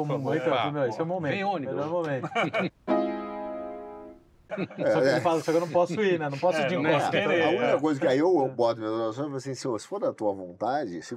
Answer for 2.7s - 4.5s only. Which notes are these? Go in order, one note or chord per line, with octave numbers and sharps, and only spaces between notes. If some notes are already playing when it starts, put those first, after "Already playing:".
G#3 C4 E4 F4 G#4 D#5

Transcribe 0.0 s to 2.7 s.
Muito, "Opa, não, esse é o momento. Vem ônibus. Melhor momento.